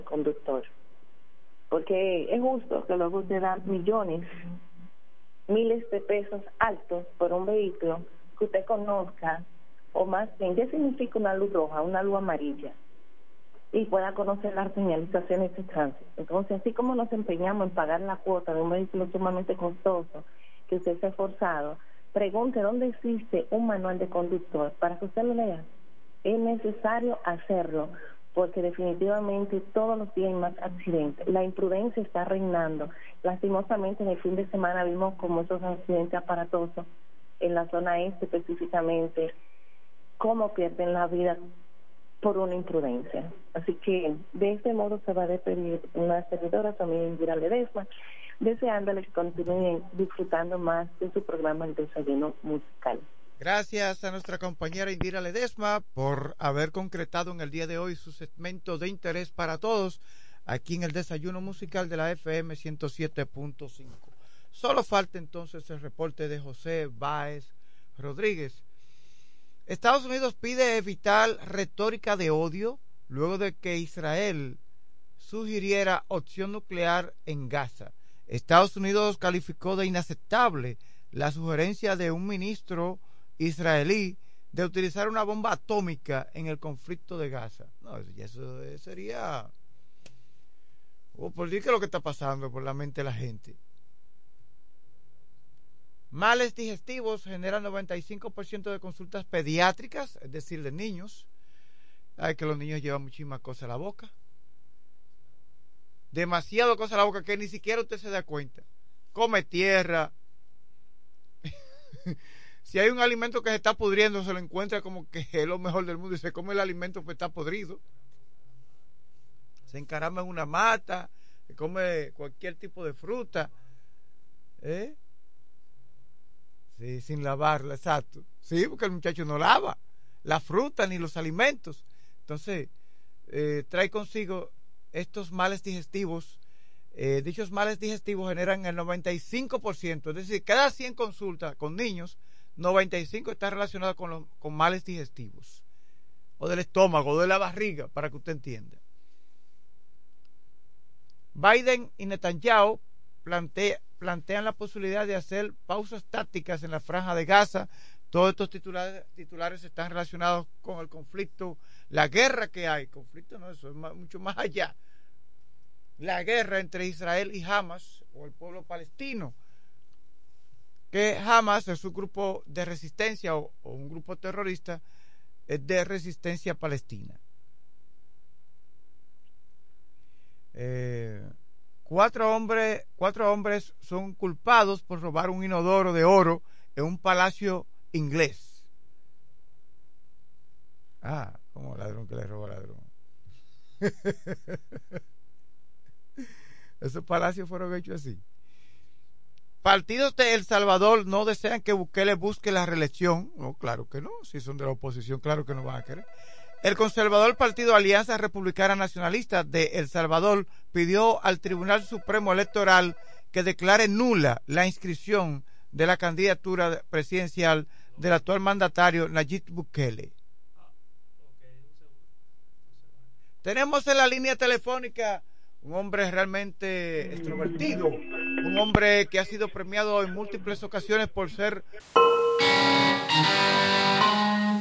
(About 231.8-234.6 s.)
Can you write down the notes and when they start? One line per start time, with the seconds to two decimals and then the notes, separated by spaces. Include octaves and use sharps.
231.96 A#4 C6
232.40 G3 C#4
233.10 D#3 A#5
233.23 G3 B3
234.01 G#3 C6